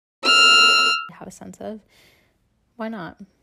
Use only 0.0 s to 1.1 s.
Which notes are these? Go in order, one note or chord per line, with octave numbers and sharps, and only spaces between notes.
E6 F6